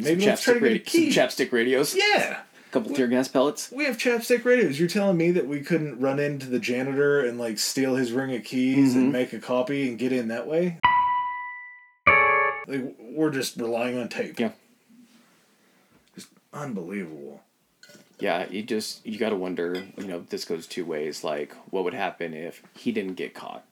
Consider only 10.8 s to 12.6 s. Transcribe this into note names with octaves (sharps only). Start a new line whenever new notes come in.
B5
G#4 A4 C#5 D5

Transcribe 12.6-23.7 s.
Like we're just relying on tape. Yeah. Just unbelievable. Yeah, you just you got to wonder. You know, this goes two ways. Like, what would happen if he didn't get caught?